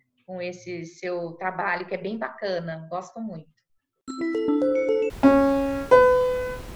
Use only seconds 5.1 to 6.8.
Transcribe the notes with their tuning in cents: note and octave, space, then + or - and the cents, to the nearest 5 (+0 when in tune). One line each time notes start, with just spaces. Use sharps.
C#4 -10
B4 +30